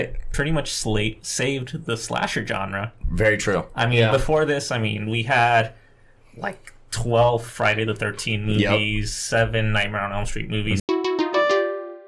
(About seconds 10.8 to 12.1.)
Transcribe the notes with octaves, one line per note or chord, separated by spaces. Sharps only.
E4 F#4
E4 F#4
D#4 F4
E4 F#4 D5
F4 G4